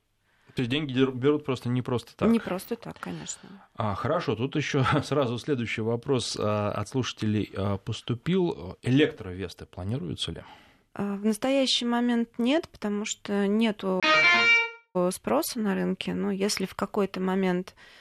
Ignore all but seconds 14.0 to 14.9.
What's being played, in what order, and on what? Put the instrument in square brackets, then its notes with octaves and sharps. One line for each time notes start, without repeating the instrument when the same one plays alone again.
[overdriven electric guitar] D#4
A#4
F4
A#4